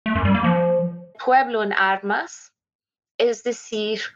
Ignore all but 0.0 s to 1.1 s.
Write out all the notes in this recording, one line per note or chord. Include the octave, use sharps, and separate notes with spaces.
A3
F#2
G3
A#3
F3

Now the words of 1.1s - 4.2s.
pueblo en armas, es decir,